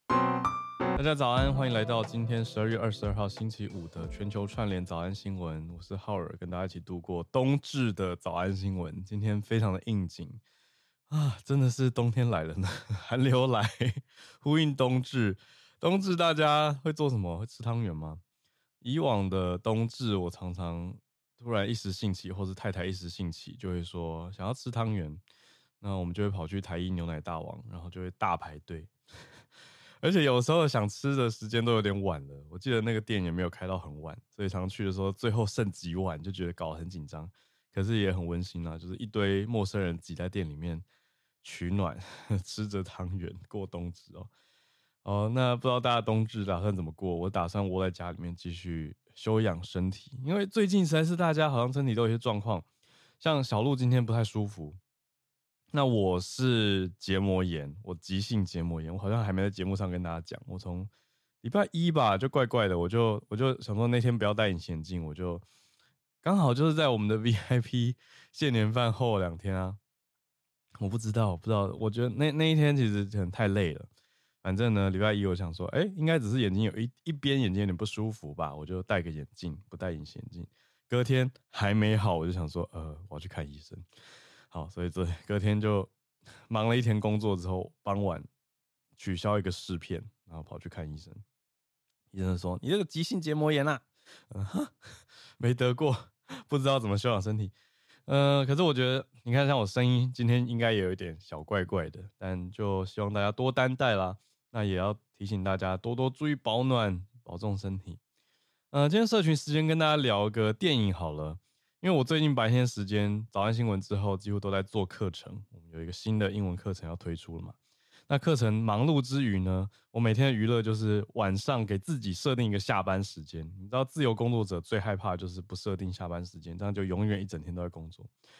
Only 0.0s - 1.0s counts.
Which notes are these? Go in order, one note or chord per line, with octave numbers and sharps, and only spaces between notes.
B2 F#3 C4 C6
D6
B2 F#3 C4